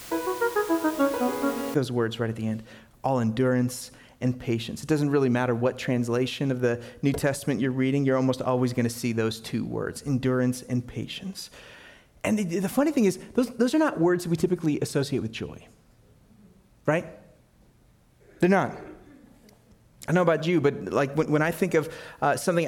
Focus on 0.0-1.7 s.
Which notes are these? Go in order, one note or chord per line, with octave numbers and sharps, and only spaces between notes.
E4 B4
F#4
A#4
G#4
E4
D#4
C#4 C#5
B4
B3
G#4
A#3 C#4
C#4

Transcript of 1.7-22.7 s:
those words right at the end all endurance and patience. It doesn't really matter what translation of the New Testament you're reading, you're almost always going to see those two words endurance and patience. And the, the funny thing is, those, those are not words that we typically associate with joy, right? They're not. I know about you, but like when, when I think of uh, something